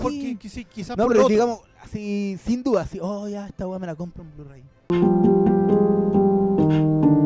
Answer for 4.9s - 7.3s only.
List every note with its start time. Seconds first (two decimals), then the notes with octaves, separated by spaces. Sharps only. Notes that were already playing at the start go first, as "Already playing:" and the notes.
Already playing: F3 F4
5.02 G3 G4
5.24 G3 G4
5.46 G3 G4
5.69 G#3 G#4
6.14 G3 G4
6.58 D#3 D#4
7.03 D3 D4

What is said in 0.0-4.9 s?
porque, quizás No, por pero otro. digamos, así, sin duda, así, oh, ya, esta weá me la compro en Blu-ray.